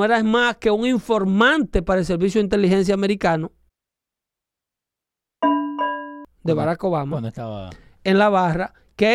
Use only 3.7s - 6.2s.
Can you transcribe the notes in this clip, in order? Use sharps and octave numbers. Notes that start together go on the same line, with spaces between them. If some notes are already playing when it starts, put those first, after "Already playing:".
D4 E5 B5
D5 B5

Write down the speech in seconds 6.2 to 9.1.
de Barack Obama estaba. en la barra, que